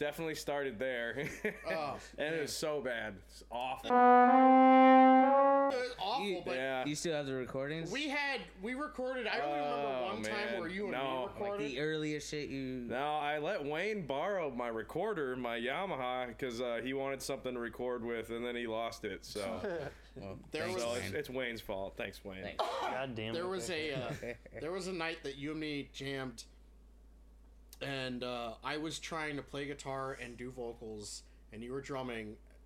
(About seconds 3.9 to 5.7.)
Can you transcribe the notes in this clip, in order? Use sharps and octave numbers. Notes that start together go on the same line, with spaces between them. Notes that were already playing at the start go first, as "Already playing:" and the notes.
Already playing: B3
C4
C#4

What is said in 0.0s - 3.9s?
definitely started there. Oh, and it was so bad, it's awful.